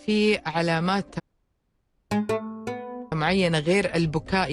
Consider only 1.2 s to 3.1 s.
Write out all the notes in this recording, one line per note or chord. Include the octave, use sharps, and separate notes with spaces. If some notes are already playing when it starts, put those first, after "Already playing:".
G#3
A3
B3